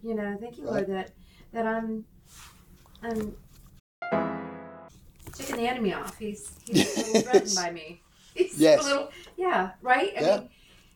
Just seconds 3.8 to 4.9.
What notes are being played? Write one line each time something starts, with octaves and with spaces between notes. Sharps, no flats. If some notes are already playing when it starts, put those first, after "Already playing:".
F5
F2 E3 G#3 B3 E5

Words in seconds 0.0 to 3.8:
You know, thank you, Lord, that that I'm, I'm